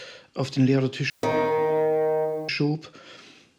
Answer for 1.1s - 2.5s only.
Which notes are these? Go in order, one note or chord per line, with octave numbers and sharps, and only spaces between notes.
D#3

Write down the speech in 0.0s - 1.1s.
auf den Lehrertisch